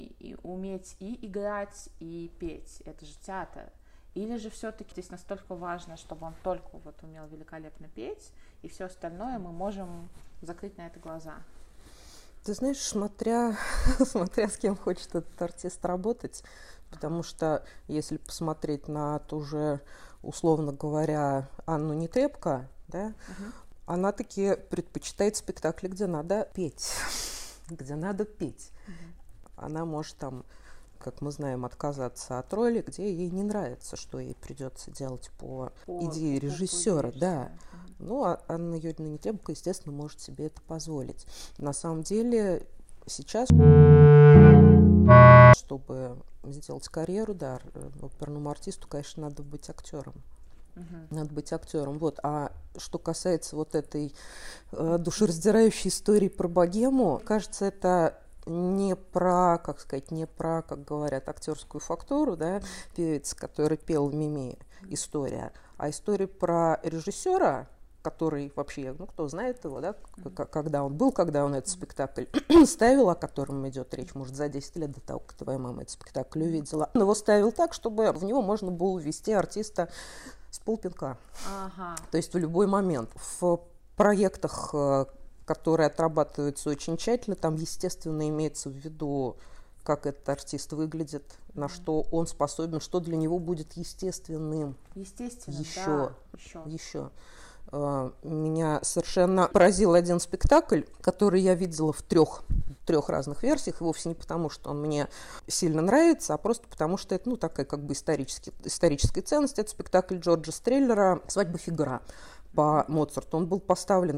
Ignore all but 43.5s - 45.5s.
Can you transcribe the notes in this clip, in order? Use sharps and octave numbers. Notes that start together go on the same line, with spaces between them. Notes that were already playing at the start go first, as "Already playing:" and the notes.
Already playing: F2 D#3 A#3
D3
F2 F3 G#3 D4
B2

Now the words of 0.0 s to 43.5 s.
и уметь и играть, и петь? Это же театр. Или же все-таки здесь настолько важно, чтобы он только вот умел великолепно петь, и все остальное мы можем закрыть на это глаза? Ты знаешь, смотря, смотря с кем хочет этот артист работать, потому что если посмотреть на ту же, условно говоря, Анну Нетепко, да, угу. она таки предпочитает спектакли, где надо петь где надо петь. Угу. Она может там, как мы знаем, отказаться от роли, где ей не нравится, что ей придется делать по, по идее режиссера, да. Ну, а Анна Юрьевна Нетебко, естественно, может себе это позволить. На самом деле, сейчас,